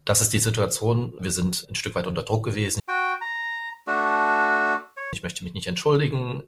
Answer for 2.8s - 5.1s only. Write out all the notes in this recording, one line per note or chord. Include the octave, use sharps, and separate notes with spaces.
F#4 G5
A#5
A3 D4 F#4
C#5